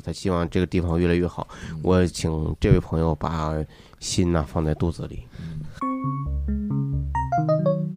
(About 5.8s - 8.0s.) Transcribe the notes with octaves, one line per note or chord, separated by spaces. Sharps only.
C4 C#6
C#3
C#2
G#3
C#3
C#2
C3 A#5
F5
D#3
D#5
F#3
C#5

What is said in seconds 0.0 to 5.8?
他希望这个地方越来越好。嗯我请这位朋友把心呐、放在肚子里。